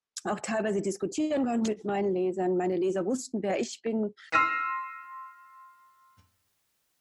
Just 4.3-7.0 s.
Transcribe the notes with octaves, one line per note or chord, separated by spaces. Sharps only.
C6 E6 F6 A#6 C7 D#7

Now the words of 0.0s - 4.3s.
auch teilweise diskutieren können mit meinen Lesern. Meine Leser wussten, wer ich bin.